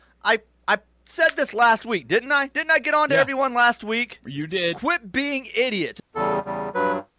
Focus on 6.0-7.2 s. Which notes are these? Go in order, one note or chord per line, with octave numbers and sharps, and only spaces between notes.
E2 C#3 G3 A4
E2 C#3 G3
G2 F#3 B4